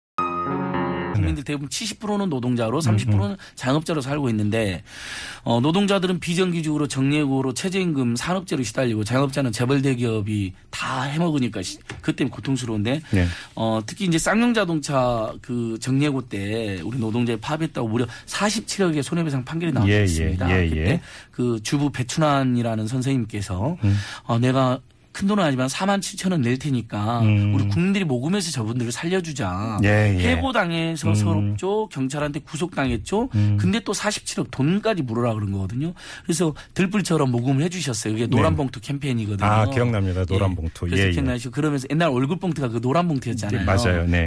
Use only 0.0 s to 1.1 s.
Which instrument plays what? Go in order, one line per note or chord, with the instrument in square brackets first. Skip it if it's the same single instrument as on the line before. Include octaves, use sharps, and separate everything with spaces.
[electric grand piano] F2 D#6
C#3 F#3
F2